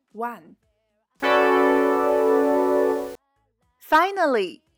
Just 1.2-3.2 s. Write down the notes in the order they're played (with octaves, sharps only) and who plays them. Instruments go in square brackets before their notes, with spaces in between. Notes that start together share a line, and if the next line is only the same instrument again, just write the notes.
[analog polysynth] C#4 F#4 A4 B4 D5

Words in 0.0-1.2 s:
1